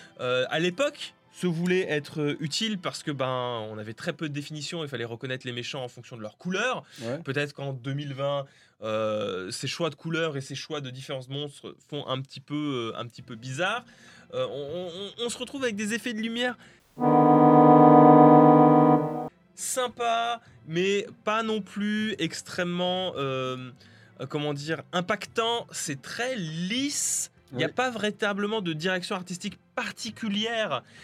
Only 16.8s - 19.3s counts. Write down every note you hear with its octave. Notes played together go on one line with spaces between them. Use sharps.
D3 D#3 B3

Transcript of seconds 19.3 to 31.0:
sympas, mais pas non plus extrêmement, euh, euh, comment dire, impactants. C'est très lisse. Il n'y a pas véritablement de direction artistique particulière